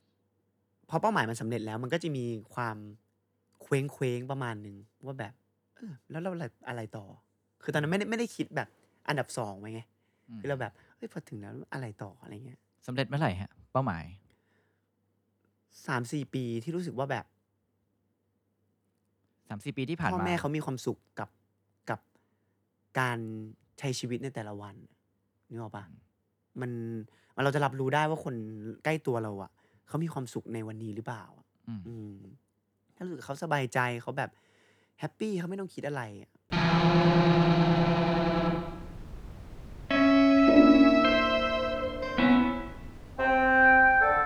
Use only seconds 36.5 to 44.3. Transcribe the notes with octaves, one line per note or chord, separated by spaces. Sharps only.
E3 F3
C#4 E5
A#3 D4 E4
C5
C5
B3 C#4 E4
C4 G5
D3 A4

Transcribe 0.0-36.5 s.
พอเป้าหมายมันสำเร็จแล้ว มันก็จะมีความเคว้งเคว้งประมาณหนึ่งว่าแบบเออ แล้วเราอะไรอะไรต่อคือตอนนั้นไม่ได้ไม่ได้คิดแบบอันดับสองไว้ไงอืมคือเราแบบเฮ้ยพอถึงแล้วอะไรต่ออะไรเงี้ยสำเร็จเมื่อไหร่ฮะ เป้าหมายสามสี่ปีที่รู้สึกว่าแบบสามสี่ปีที่ผ่านพ่อมาแม่เขามีความสุขกับกับการใช้ชีวิตในแต่ละวันนึกออกปะมันมันเราจะรับรู้ได้ว่าคนใกล้ตัวเราอะเขามีความสุขในวันนี้หรือเปล่าอะอืมอืมถ้ารู้สึกเขาสบายใจเขาแบบแฮปปี้เขาไม่ต้องคิดอะไรอะ